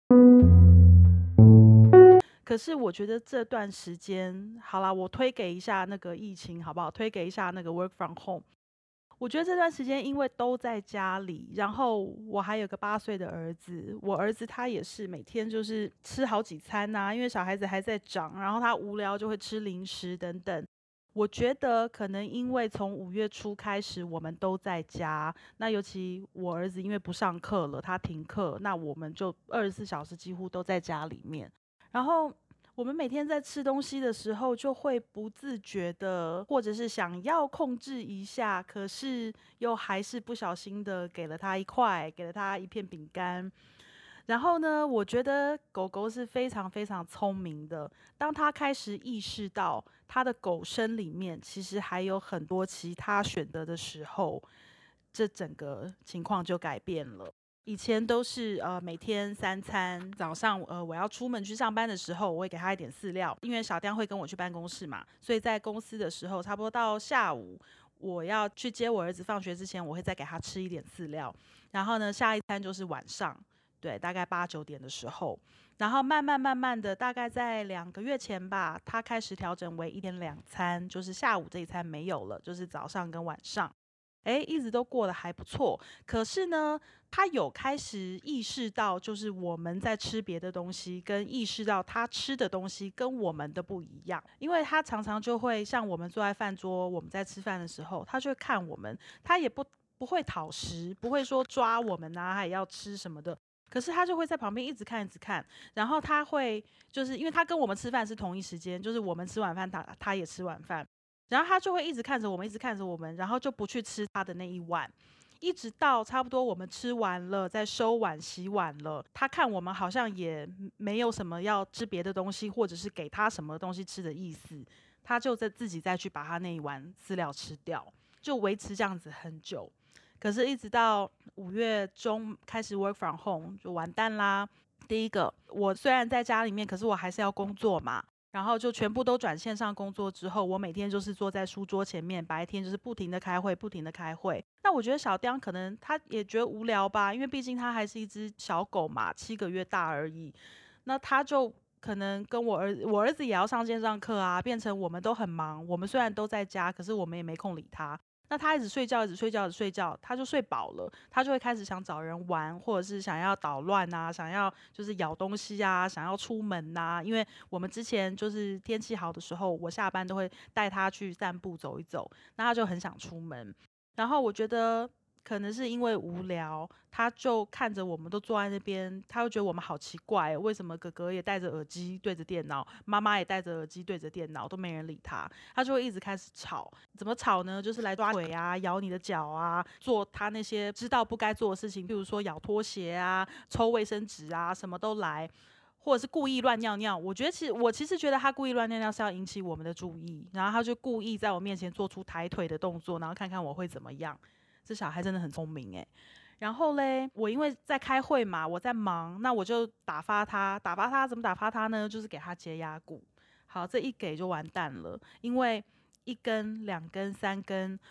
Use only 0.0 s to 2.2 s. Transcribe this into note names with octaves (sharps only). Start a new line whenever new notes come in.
B3
F2
A2
F#4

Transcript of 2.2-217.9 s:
可是我觉得这段时间，好啦，我推给一下那个疫情好不好？推给一下那个 work from home。我觉得这段时间因为都在家里，然后我还有个八岁的儿子，我儿子他也是每天就是吃好几餐呐，因为小孩子还在长，然后他无聊就会吃零食等等。我觉得可能因为从五月初开始，我们都在家。那尤其我儿子因为不上课了，他停课，那我们就二十四小时几乎都在家里面。然后我们每天在吃东西的时候，就会不自觉的，或者是想要控制一下，可是又还是不小心的给了他一块，给了他一片饼干。然后呢，我觉得狗狗是非常非常聪明的。当它开始意识到它的狗身里面其实还有很多其他选择的时候，这整个情况就改变了。以前都是呃每天三餐，早上呃我要出门去上班的时候，我会给它一点饲料，因为小雕会跟我去办公室嘛，所以在公司的时候，差不多到下午我要去接我儿子放学之前，我会再给他吃一点饲料。然后呢，下一餐就是晚上。对，大概八九点的时候，然后慢慢慢慢的，大概在两个月前吧，他开始调整为一天两餐，就是下午这一餐没有了，就是早上跟晚上，哎，一直都过得还不错。可是呢，他有开始意识到，就是我们在吃别的东西，跟意识到他吃的东西跟我们的不一样，因为他常常就会像我们坐在饭桌，我们在吃饭的时候，他就会看我们，他也不不会讨食，不会说抓我们啊，还要吃什么的。可是他就会在旁边一直看，一直看，然后他会就是因为他跟我们吃饭是同一时间，就是我们吃晚饭，他他也吃晚饭，然后他就会一直看着我们，一直看着我们，然后就不去吃他的那一碗，一直到差不多我们吃完了，在收碗洗碗了，他看我们好像也没有什么要吃别的东西，或者是给他什么东西吃的意思，他就在自己再去把他那一碗饲料吃掉，就维持这样子很久。可是，一直到五月中开始 work from home 就完蛋啦。第一个，我虽然在家里面，可是我还是要工作嘛。然后就全部都转线上工作之后，我每天就是坐在书桌前面，白天就是不停的开会，不停的开会。那我觉得小雕可能他也觉得无聊吧，因为毕竟他还是一只小狗嘛，七个月大而已。那他就可能跟我儿我儿子也要上线上课啊，变成我们都很忙。我们虽然都在家，可是我们也没空理他。那他一直睡觉，一直睡觉，一直睡觉，他就睡饱了，他就会开始想找人玩，或者是想要捣乱啊，想要就是咬东西啊，想要出门呐。因为我们之前就是天气好的时候，我下班都会带他去散步走一走，那他就很想出门。然后我觉得。可能是因为无聊，他就看着我们都坐在那边，他会觉得我们好奇怪，为什么哥哥也戴着耳机对着电脑，妈妈也戴着耳机对着电脑，都没人理他，他就会一直开始吵。怎么吵呢？就是来抓腿啊，咬你的脚啊，做他那些知道不该做的事情，比如说咬拖鞋啊、抽卫生纸啊，什么都来，或者是故意乱尿尿。我觉得其实我其实觉得他故意乱尿尿是要引起我们的注意，然后他就故意在我面前做出抬腿的动作，然后看看我会怎么样。这小孩真的很聪明诶。然后嘞，我因为在开会嘛，我在忙，那我就打发他，打发他怎么打发他呢？就是给他接压骨。好，这一给就完蛋了，因为一根、两根、三根。